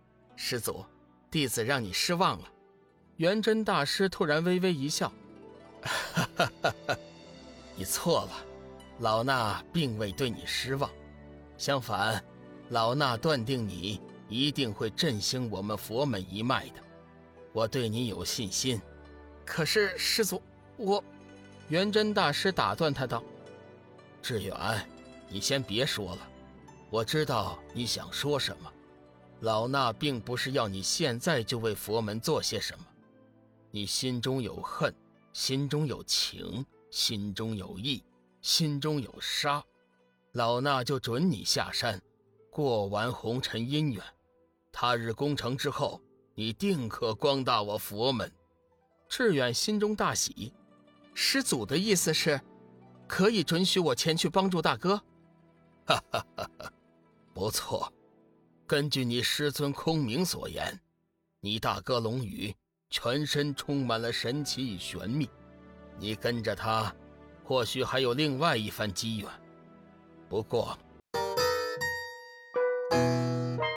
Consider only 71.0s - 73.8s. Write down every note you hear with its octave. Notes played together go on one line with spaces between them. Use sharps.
G3 A#4
D#4 A4 B4
A#5
B4 D6
B2 E3 G#5 C6
A#4 D#5 C6